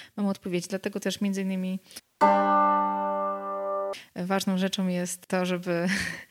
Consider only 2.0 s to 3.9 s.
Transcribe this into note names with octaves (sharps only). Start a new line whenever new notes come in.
G3 D4 C5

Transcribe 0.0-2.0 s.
mamy odpowiedź. Dlatego też między innymi